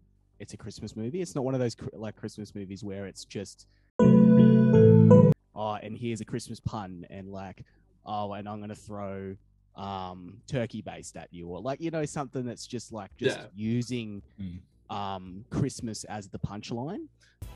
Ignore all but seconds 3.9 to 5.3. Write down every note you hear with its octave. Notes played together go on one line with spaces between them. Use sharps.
C3 F#3 A3 B4
C3 F#3 A3
A2 E3 A3 A4
D3 G3 B4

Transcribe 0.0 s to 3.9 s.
it's a Christmas movie. It's not one of those like Christmas movies where it's just